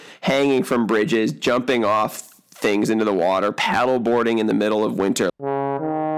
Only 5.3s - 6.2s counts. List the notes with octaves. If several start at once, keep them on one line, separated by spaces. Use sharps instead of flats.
C#3
D#3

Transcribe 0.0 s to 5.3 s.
hanging from bridges, jumping off things into the water, paddle boarding in the middle of winter.